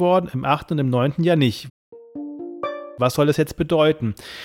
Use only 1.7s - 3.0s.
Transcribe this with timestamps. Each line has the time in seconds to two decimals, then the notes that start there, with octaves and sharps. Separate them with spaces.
1.92 A#4
2.15 D4
2.39 F4
2.63 C#5 D5 D6